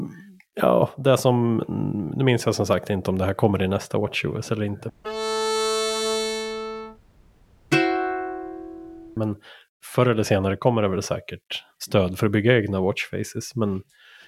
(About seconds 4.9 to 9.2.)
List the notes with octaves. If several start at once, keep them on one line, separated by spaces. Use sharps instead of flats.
A3 A4
E4 F#4 C5 E5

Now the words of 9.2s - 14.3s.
men förr eller senare kommer det väl säkert stöd för att bygga egna watchfaces, men